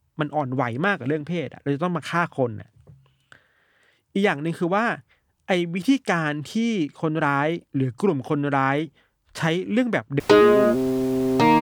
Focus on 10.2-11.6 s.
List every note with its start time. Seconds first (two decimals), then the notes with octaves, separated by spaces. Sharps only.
10.29 G#2 G#3
10.42 A#2
10.54 C3
10.64 A#2
10.74 C3
11.40 D#3 A#3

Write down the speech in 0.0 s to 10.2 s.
มันอ่อนไหวมากกับเรื่องเพศอะเราจะต้องมาฆ่าคนอะอีกอย่างหนึ่งคือว่าไอ้วิธีการที่คนร้ายหรือกลุ่มคนร้ายใช้เรื่องแบบ